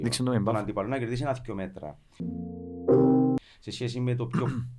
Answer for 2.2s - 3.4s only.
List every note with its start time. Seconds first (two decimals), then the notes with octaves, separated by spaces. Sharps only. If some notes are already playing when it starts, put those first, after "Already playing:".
Already playing: F2 F3 A#3
2.87 C3 D#3 C4 G4 A#4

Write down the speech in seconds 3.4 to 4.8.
σε σχέση με το πιο